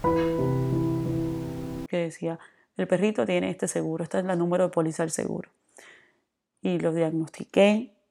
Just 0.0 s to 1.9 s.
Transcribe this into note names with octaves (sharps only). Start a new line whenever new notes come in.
E3 B4 B5
C3
E3
E3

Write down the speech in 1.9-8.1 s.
que decía, el perrito tiene este seguro, este es el número de póliza del seguro. Y lo diagnostiqué